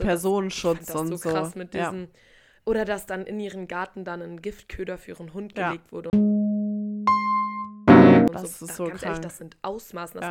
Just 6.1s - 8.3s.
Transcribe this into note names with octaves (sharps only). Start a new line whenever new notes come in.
G#3
C6
G2 C3 F#3 A#3 C#4 D#4